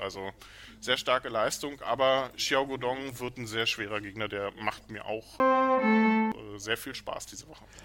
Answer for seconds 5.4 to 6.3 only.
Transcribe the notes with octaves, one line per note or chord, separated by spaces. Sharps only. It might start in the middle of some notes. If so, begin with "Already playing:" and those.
Already playing: C4 C5
A3 A4